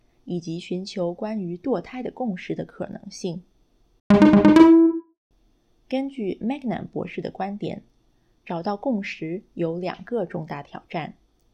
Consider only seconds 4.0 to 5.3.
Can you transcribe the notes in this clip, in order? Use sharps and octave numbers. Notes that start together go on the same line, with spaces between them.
G#3
D#4
G#3
D#4
E4